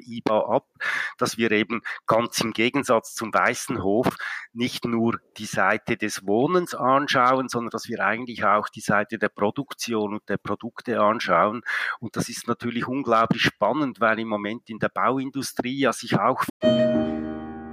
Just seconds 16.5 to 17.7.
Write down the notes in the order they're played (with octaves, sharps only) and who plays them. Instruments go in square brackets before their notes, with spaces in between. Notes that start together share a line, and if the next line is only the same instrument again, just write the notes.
[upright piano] C2 A#2 A#3 [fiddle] D#5
[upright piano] D#2 D#3 A#3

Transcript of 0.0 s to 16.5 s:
IBA ab, dass wir eben ganz im Gegensatz zum Weißen Hof nicht nur die Seite des Wohnens anschauen, sondern dass wir eigentlich auch die Seite der Produktion und der Produkte anschauen. Und das ist natürlich unglaublich spannend, weil im Moment in der Bauindustrie ja sich auch